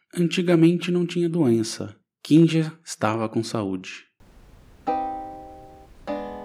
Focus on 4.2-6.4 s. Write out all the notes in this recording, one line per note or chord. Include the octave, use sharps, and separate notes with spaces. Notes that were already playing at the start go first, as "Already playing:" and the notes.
C4 D#4 G4 B4
G#3 B3 D4